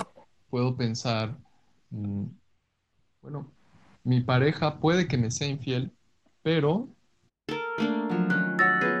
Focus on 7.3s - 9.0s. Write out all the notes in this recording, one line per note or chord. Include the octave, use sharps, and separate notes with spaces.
A4 A#4
A3 A#3 D4
F3 F#3
D#3 C#4 F#6
F#4 C#5 F#5 E6 A6 A#6
B3 F4 G#4